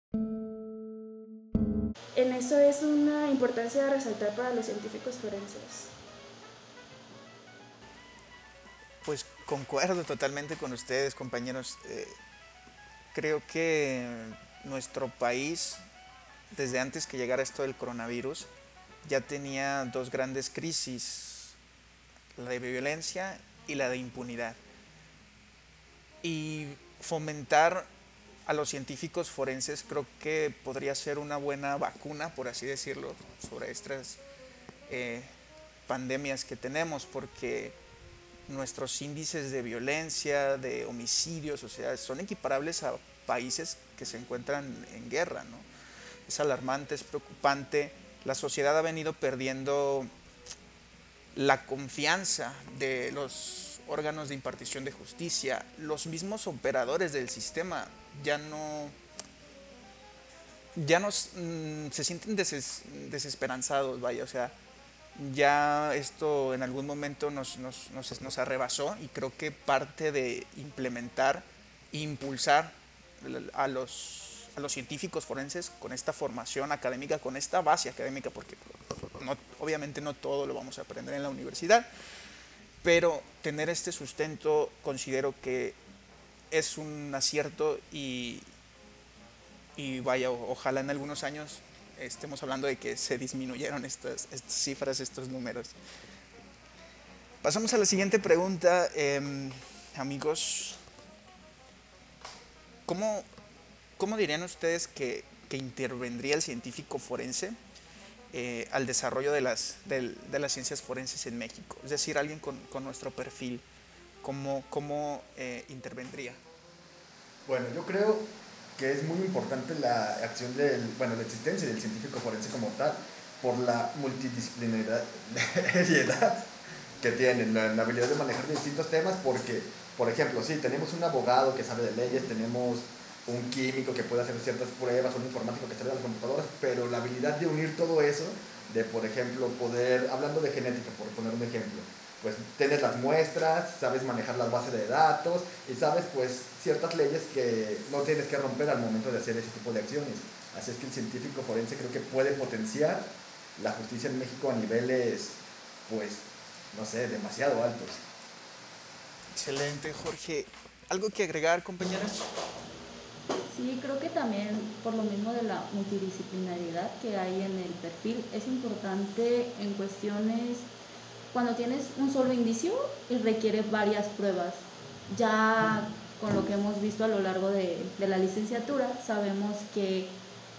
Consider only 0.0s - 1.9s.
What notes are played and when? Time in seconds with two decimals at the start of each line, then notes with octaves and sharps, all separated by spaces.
0.14 A3
1.55 D2 G2 G#3 A3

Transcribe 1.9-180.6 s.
en eso es una importancia de resaltar para los científicos forenses. Pues concuerdo totalmente con ustedes, compañeros. Eh, creo que nuestro país, desde antes que llegara esto del coronavirus, ya tenía dos grandes crisis, la de violencia y la de impunidad. Y fomentar a los científicos forenses creo que podría ser una buena vacuna, por así decirlo, sobre estas eh, pandemias que tenemos, porque nuestros índices de violencia, de homicidios, o sea, son equiparables a países que se encuentran en guerra, ¿no? Es alarmante, es preocupante. La sociedad ha venido perdiendo la confianza de los órganos de impartición de justicia, los mismos operadores del sistema ya no ya nos mm, se sienten desesperanzados, vaya, o sea, ya esto en algún momento nos, nos, nos, arrebasó y creo que parte de implementar e impulsar a los, a los científicos forenses con esta formación académica, con esta base académica, porque obviamente no todo lo vamos a aprender en la universidad, pero tener este sustento considero que es un acierto y, y vaya, ojalá en algunos años estemos hablando de que se disminuyeron estas, cifras, estos números. Pasamos a la siguiente pregunta, em, amigos. ¿Cómo, ¿Cómo, dirían ustedes que, que intervendría el científico forense eh, al desarrollo de las, de, las ciencias forenses en México? Es decir, alguien con, con nuestro perfil, ¿cómo, cómo eh, intervendría? Bueno, yo creo que es muy importante la acción del, bueno, la existencia del científico forense como tal, por la multidisciplinariedad que tienen, la, la habilidad de manejar distintos temas, porque, por ejemplo, sí, tenemos un abogado que sabe de leyes, tenemos un químico que puede hacer ciertas pruebas, un informático que sabe de las computadoras, pero la habilidad de unir todo eso, de por ejemplo poder, hablando de genética, por poner un ejemplo, pues tienes las muestras, sabes manejar las bases de datos y sabes pues ciertas leyes que no tienes que romper al momento de hacer ese tipo de acciones. Así es que el científico forense creo que puede potenciar la justicia en México a niveles pues, no sé, demasiado altos. Excelente, Jorge. ¿Algo que agregar, compañeros? Sí, creo que también por lo mismo de la multidisciplinaridad que hay en el perfil, es importante en cuestiones cuando tienes un solo indicio y requiere varias pruebas. Ya con lo que hemos visto a lo largo de, la licenciatura, sabemos que